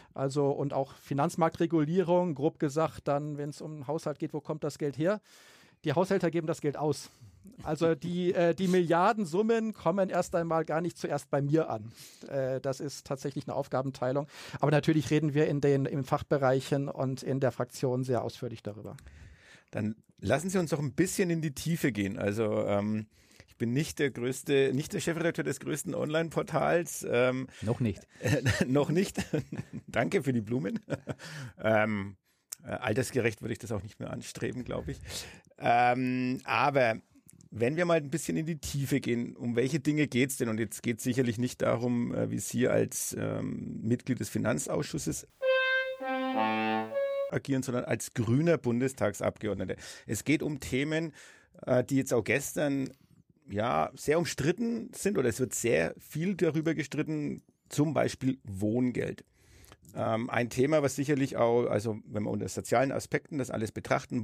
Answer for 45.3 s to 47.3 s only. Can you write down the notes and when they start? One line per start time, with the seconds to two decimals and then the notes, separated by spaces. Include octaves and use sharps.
45.43 C5
46.01 C4
46.35 A2
46.92 C#5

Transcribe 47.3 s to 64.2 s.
agieren, sondern als grüner Bundestagsabgeordneter. Es geht um Themen, äh, die jetzt auch gestern ja sehr umstritten sind oder es wird sehr viel darüber gestritten, zum Beispiel Wohngeld. Ähm, ein Thema, was sicherlich auch, also wenn wir unter sozialen Aspekten das alles betrachten,